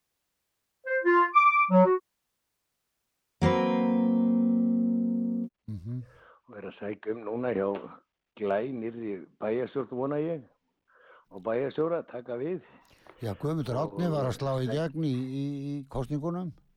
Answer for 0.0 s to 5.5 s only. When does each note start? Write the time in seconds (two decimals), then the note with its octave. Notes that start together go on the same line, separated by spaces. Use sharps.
0.87 C5
1.04 F4
1.34 D6
1.47 D6
1.71 F#3
1.85 F#4
3.42 F#3 A#3 C4 B4